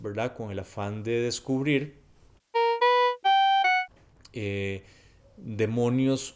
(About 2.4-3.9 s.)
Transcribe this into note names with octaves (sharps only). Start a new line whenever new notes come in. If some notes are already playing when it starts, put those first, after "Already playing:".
A#4
B4
G5
F#5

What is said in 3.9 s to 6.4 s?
eh, demonios